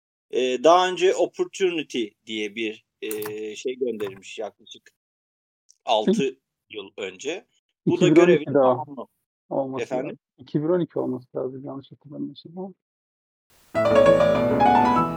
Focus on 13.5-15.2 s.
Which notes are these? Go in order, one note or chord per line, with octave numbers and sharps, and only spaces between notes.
A2 E5
D5
B1 C#5
E3 C#5
A2 D5
B2 D5
C#2
G#5
B2 F#5
A5
B2 B5
E3 E6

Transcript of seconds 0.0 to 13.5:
E, daha önce Opportunity diye bir e, şey gönderilmiş yaklaşık 6 yıl önce. Bu da 2012 görevini daha. tamamladı. Olması Efendim? lazım. 2012 olması lazım yanlış hatırlamıyorsam.